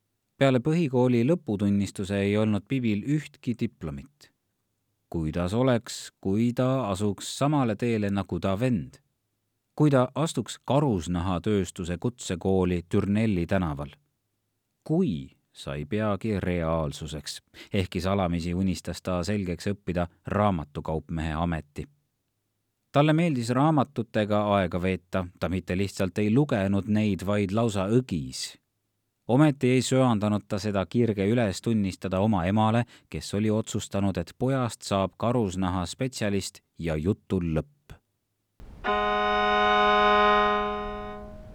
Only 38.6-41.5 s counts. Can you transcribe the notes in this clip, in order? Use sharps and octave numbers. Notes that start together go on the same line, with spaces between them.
G#3 F#5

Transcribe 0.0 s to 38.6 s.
peale põhikooli lõputunnistuse ei olnud Bibil ühtki diplomit. kuidas oleks, kui ta asuks samale teele nagu ta vend? kui ta astuks karusnahatööstuse kutsekooli Türnelli tänaval? kui sai peagi reaalsuseks, ehkki salamisi unistas ta selgeks õppida raamatukaupmehe ameti talle meeldis raamatutega aega veeta, ta mitte lihtsalt ei lugenud neid, vaid lausa õgis. ometi ei söandanud ta seda kirge üles tunnistada oma emale, kes oli otsustanud, et pojast saab karusnaha spetsialist ja jutul lõpp.